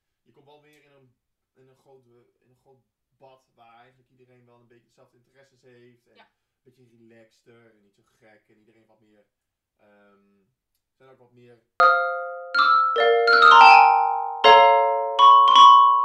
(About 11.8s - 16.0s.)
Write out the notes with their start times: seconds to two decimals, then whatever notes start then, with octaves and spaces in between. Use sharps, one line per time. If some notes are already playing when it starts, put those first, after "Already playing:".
Already playing: C5 F5 D#6 F6
12.55 F6
12.59 D6 E6
12.96 A#4 D5 F5
13.27 F6
13.33 E6 F#6
13.42 D#6 F6
13.51 A#5 C6
13.61 G5 A5
13.71 G#5
14.44 A4 C#5 F5 A#5 C6
15.19 B5 C#6
15.48 C6
15.56 B5 C#6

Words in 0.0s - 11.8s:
je komt wel weer in een, in een, groot, in een groot bad waar eigenlijk iedereen wel een beetje dezelfde interesses heeft. En Ja. Een beetje relaxter en niet zo gek. En iedereen wat meer, ehm, zijn ook wat meer,